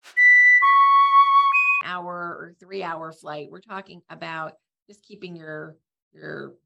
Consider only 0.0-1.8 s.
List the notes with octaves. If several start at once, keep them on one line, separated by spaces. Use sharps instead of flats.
B6
C#6
D#7